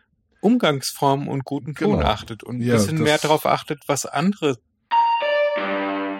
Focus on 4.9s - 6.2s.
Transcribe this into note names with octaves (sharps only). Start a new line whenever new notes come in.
A#5
D5
G2